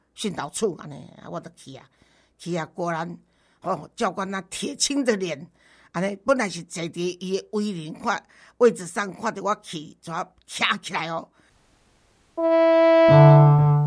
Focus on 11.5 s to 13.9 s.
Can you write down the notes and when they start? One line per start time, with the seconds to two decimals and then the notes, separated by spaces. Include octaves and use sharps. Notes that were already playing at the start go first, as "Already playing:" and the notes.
12.39 E4
13.10 D3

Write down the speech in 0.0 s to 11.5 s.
训导处安尼，我就去啊，去啊，果然。哦，教官那铁青的脸，安尼本来是坐伫伊的威廉看位置上，看到我去，就要站起来哦，